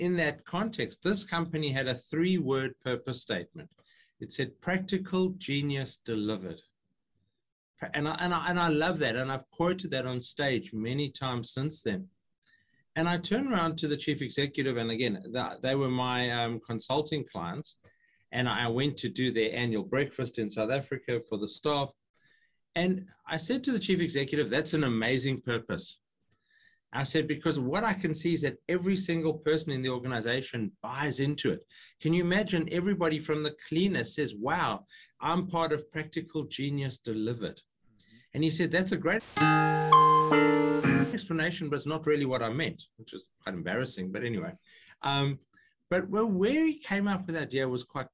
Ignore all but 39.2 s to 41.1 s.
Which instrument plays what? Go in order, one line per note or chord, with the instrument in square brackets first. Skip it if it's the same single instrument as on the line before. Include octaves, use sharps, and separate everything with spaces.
[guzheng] D#3 G#4
[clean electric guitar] C6
D4 A4 A#4
F2 A#2 C#3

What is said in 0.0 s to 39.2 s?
in that context, this company had a three word purpose statement. It said practical genius delivered. And I, and, I, and I love that. And I've quoted that on stage many times since then. And I turn around to the chief executive, and again, they were my um, consulting clients. And I went to do their annual breakfast in South Africa for the staff. And I said to the chief executive, That's an amazing purpose. I said, because what I can see is that every single person in the organization buys into it. Can you imagine everybody from the cleaner says, wow, I'm part of Practical Genius Delivered. Mm-hmm. And he said, that's a great